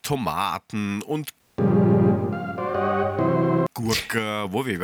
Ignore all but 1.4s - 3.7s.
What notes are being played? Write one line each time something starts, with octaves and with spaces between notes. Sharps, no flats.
G2 A#2 C#3 F3 G3 G#3
F5
F#4 C5 D5
G2 G4 C#5 D#5 F#5
C3 E3 F#3 E4 C5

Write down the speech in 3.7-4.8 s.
Gurke, wo wir